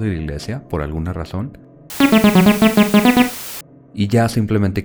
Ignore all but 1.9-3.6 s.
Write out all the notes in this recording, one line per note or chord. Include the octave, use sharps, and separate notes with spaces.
C#4
A3
G#3
F#3
G#3
A3
G#3
G#3
B3
B3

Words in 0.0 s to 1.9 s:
de la iglesia por alguna razón